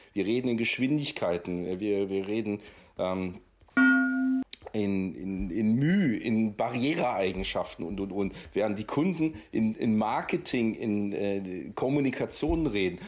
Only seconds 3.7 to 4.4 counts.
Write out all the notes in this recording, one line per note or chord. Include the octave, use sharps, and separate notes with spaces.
C4